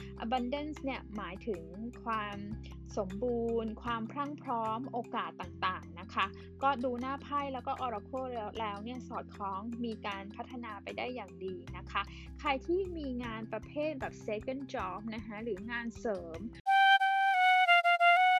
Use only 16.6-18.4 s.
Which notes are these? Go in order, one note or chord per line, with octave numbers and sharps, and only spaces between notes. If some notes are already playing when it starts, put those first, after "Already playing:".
G5
G5
F#5
F5
F5
F5
F#5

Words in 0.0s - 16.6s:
abundance เนี่ยหมายถึง ความสมบูรณ์ ความพรั่งพร้อมโอกาสต่างๆ นะคะ ก็ดูหน้าไพ่แล้วก็ Oracle แล้วเนี่ยสอดคล้องมีการพัฒนาไปได้อย่างดีนะคะ ใครที่มีงานประเภทแบบ second job นะคะหรืองานเสริม